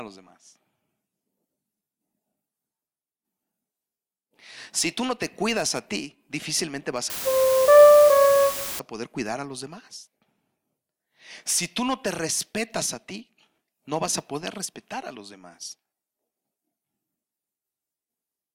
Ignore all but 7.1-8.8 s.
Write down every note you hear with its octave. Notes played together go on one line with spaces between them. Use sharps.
C5
D5
C#5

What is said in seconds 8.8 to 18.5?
a poder cuidar a los demás. Si tú no te respetas a ti, no vas a poder respetar a los demás.